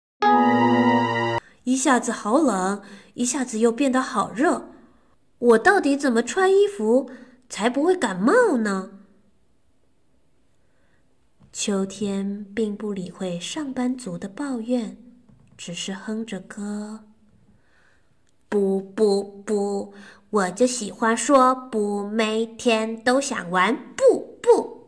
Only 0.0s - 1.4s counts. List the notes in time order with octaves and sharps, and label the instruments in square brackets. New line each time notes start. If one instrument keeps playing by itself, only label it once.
[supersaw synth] A#2 A#5 B5 [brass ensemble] B3 [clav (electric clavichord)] G#4